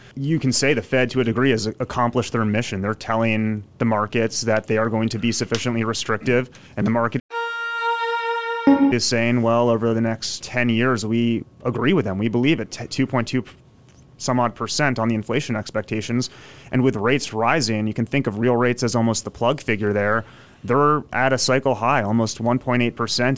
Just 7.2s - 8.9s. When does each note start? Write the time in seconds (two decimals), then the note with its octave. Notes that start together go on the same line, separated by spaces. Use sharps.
7.32 A#4
8.67 C#4